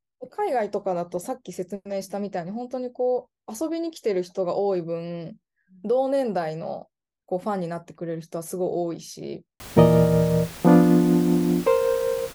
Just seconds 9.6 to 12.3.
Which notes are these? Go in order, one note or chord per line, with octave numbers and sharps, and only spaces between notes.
D#2 A#2 E3 A#4 D5 D#5
F3 B3 D4 F4
A#4 C5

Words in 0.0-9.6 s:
海外とかだとさっき説明したみたいに本当にこう遊びに来てる人が多い分、同年代のこうファンになってくれる人はすごい多いし、